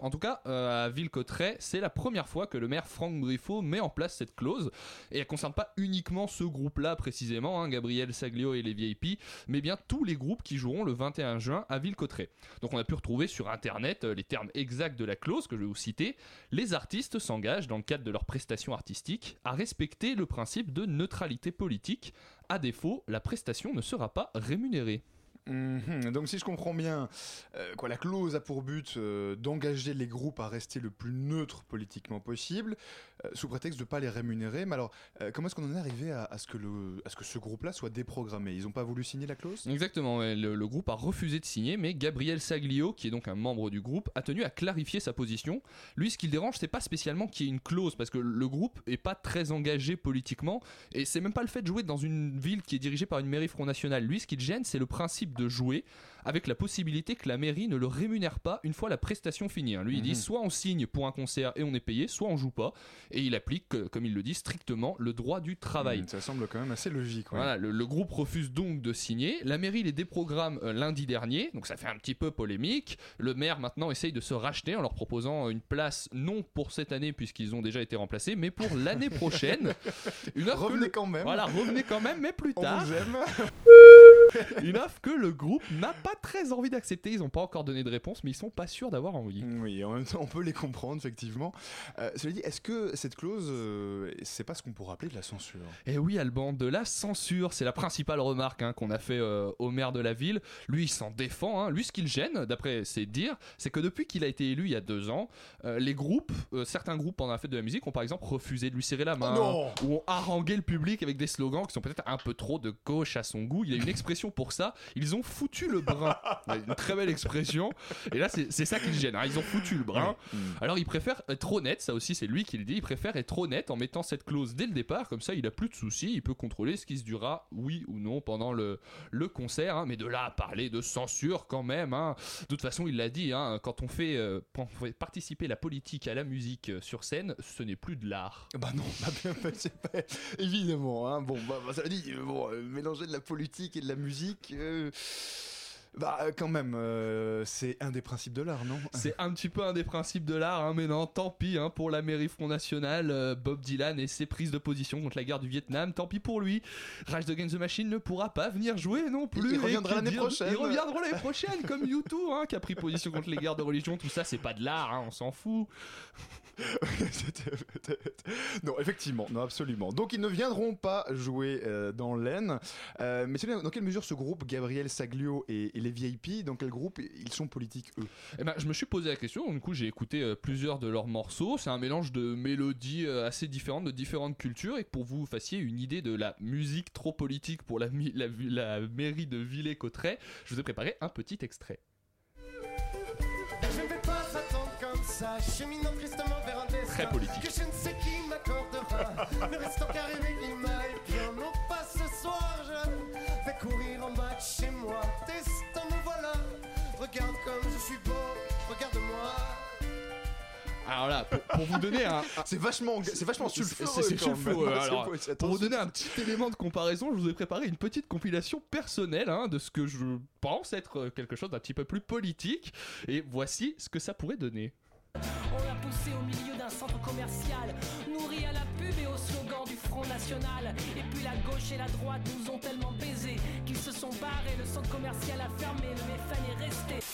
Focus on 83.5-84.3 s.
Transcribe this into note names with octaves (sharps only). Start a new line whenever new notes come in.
A#4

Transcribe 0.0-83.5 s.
En tout cas, euh, à Villecotteret, c'est la première fois que le maire Franck Briffaut met en place cette clause. Et elle concerne pas uniquement ce groupe-là précisément, hein, Gabriel Saglio et les VIP, mais bien tous les groupes qui joueront le 21 juin à Villecotteret. Donc on a pu retrouver sur internet euh, les termes exacts de la clause que je vous citer. Les artistes s'engagent, dans le cadre de leurs prestations artistiques, à respecter le principe de neutralité politique. À défaut, la prestation ne sera pas rémunérée. Mhm. Donc si je comprends bien, euh, quoi, la clause a pour but euh, d'engager les groupes à rester le plus neutre politiquement possible, euh, sous prétexte de ne pas les rémunérer. Mais alors, comment est-ce qu'on en est arrivé à, ce que le, à ce que ce groupe-là soit déprogrammé? Ils n'ont pas voulu signer la clause? Exactement, le groupe a refusé de signer, mais Gabriel Saglio, qui est donc un membre du groupe, a tenu à clarifier sa position. Lui, ce qui le dérange, c'est pas spécialement qu'il y ait une clause, parce que le groupe est pas très engagé politiquement, et c'est même pas le fait de jouer dans une ville qui est dirigée par une mairie Front National. Lui, ce qui le gêne, c'est le principe de jouer avec la possibilité que la mairie ne le rémunère pas une fois la prestation finie. hein. Lui, il dit Mhm. soit on signe pour un concert et on est payé, soit on joue pas, et il applique, comme il le dit, strictement le droit du travail. Mhm, Ça semble quand même assez logique. ouais. Voilà, le, le groupe refuse donc de signer. La mairie les déprogramme euh, lundi dernier, donc ça fait un petit peu polémique. Le maire maintenant essaye de se racheter en leur proposant une place non pour cette année puisqu'ils ont déjà été remplacés, mais pour l'année prochaine. Une offre que Revenez le- quand même. Voilà, revenez quand même, mais plus On tard. vous aime.